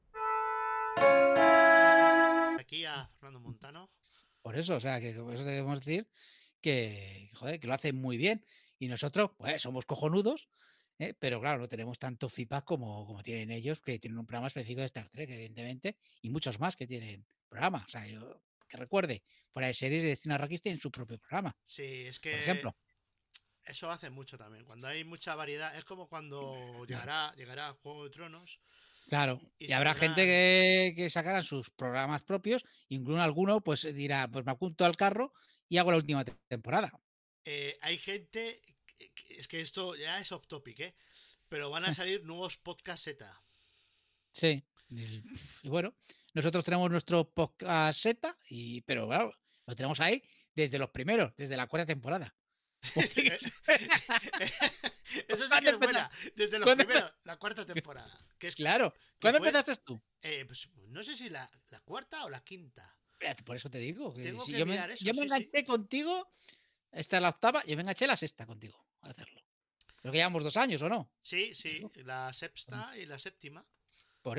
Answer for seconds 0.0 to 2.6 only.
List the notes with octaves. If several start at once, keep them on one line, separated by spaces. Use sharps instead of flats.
A4 B4
C#4 F4
E4 F4 G#5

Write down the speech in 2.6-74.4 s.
aquí a Fernando Montano. por eso, o sea, que por eso debemos decir que, joder, que lo hace muy bien. Y nosotros, pues, somos cojonudos, ¿eh? pero claro, no tenemos tanto feedback como, como tienen ellos, que tienen un programa específico de Star Trek, evidentemente, y muchos más que tienen programa. O sea, yo que recuerde, fuera de series de Destino Arrakis tienen su propio programa, Sí, es que por ejemplo. eso hace mucho también. Cuando hay mucha variedad, es como cuando llegará, llegará Juego de Tronos. Claro, Y y, habrá gente que, que sacarán sus programas propios, incluso alguno pues dirá, pues me apunto al carro y hago la última te- temporada. Eh, hay gente, es que esto ya es off topic, ¿eh? Pero van a salir nuevos podcast Z. Sí. Y, y bueno, nosotros tenemos nuestro podcast Z, y, pero claro, lo tenemos ahí desde los primeros, desde la cuarta temporada. Eso sí ¿Cuándo que es buena. Desde los ¿Cuándo primeros, la cuarta temporada. Que es, Claro. ¿Cuándo fue? empezaste tú? eh, pues, no sé si la, la cuarta o la quinta. Por eso te digo. Que Tengo si que yo me, eso, yo me sí, sí. enganché contigo, esta es la octava, yo me enganché la sexta contigo a hacerlo. Creo que llevamos dos años, ¿o no? Sí, sí, la sexta y la séptima. Por